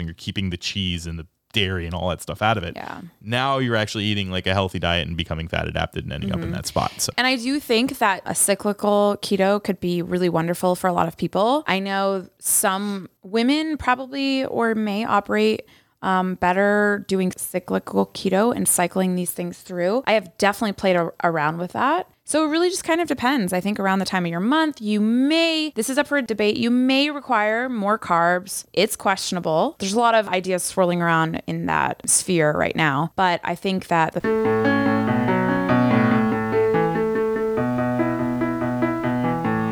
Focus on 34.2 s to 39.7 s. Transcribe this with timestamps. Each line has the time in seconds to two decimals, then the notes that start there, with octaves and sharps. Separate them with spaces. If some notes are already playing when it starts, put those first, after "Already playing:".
34.24 A3
34.45 A2
34.65 C#4
34.86 A2
35.07 B2
35.28 F#3
35.48 C#4
35.69 B2
35.91 A2
36.11 A2
36.32 A2
36.52 A3
36.74 E3
36.95 A3
37.15 A3
37.36 A3
37.57 B2
37.78 B2
37.99 E4
38.19 B2
38.41 E4
38.61 B2
38.82 E4
39.03 B2
39.24 E3
39.45 A2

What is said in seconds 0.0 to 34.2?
and you're keeping the cheese and the dairy and all that stuff out of it, Yeah. now you're actually eating like a healthy diet and becoming fat adapted and ending up in Mm-hmm. that spot. So And I do think that a cyclical keto could be really wonderful for a lot of people. I know some women probably or may operate um, better doing cyclical keto and cycling these things through. I have definitely played a- around with that. So it really just kind of depends. I think around the time of your month, you may, this is up for debate, you may require more carbs. It's questionable. There's a lot of ideas swirling around in that sphere right now. But I think that the